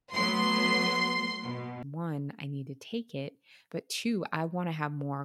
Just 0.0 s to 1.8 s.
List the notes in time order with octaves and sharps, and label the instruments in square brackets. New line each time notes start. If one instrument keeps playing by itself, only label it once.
[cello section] F#3 A3 B3 [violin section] C6
[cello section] B2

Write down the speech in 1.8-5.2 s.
one, I need to take it, but two, I want to have more